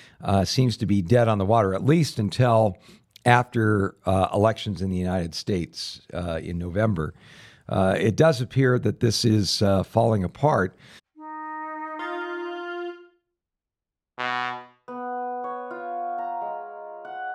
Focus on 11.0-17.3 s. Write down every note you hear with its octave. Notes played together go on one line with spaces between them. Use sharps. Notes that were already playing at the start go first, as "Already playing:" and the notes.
D#4
F4
B2
B3
C#5
F4
A#5
G#3
F#5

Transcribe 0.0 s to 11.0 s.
uh, seems to be dead on the water, at least until after uh, elections in the United States uh, in November. it does appear that this is falling apart.